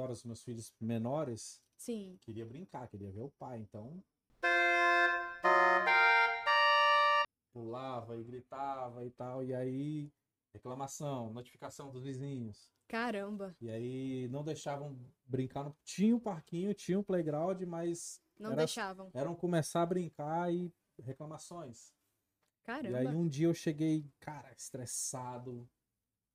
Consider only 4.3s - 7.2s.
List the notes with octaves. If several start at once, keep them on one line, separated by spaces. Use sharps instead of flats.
F4 C5
F#3 F4 D#5
A#4 F5 G5
D5 A#5